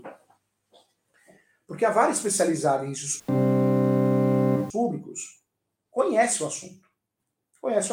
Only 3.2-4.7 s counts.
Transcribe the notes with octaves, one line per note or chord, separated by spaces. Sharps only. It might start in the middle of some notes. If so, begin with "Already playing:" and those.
C3 G3 C4 D4